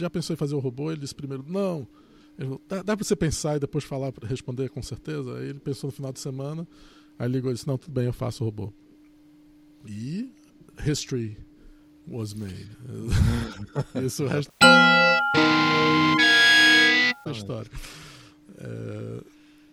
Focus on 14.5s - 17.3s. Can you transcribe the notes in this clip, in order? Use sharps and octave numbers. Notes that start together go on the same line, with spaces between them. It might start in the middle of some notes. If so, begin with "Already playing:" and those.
F3 B3 C5 E5 G#5 F6 F#7
D#3 B3 D#4 A#4 C6
B3 F5 G#6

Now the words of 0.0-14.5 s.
já pensou em fazer o robô? Ele disse primeiro: Não. Ele falou, dá, dá pra você pensar e depois falar, responder com certeza? Aí ele pensou no final de semana, aí ligou e disse: Não, tudo bem, eu faço o robô. E history was made. Isso é o resto